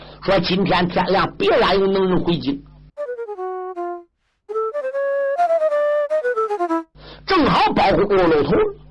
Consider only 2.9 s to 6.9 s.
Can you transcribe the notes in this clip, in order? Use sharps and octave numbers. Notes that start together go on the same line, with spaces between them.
D5
B4
A#4
G#4
F#4
F4
G#4
A4
D5
C5
C#5
F5
E5
D#5
D5
D#5
B4
A4
G#4
F4
E4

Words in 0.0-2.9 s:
说今天天亮必然有能人回京，